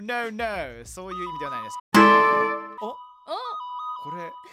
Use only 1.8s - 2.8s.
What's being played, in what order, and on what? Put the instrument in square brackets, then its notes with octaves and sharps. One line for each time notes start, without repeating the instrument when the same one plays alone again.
[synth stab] G#3 E4 [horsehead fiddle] A4 D5 [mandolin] C6 E6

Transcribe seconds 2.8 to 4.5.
お？お？これ。